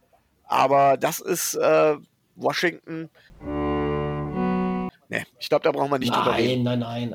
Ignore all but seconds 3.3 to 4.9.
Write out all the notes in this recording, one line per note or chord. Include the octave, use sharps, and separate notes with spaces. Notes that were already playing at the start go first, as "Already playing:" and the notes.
D2 D3
F#3 B3